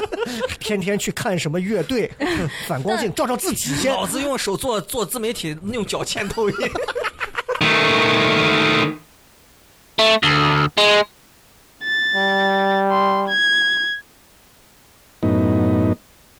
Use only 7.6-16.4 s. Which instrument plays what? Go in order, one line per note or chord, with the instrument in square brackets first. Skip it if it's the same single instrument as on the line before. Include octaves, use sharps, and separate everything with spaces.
[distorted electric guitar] D#3 A3
[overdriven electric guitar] A3
D2
G#3
[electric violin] A6
[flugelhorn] G3
[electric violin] C6
G#6
[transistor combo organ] F#2 A2 B3 D#4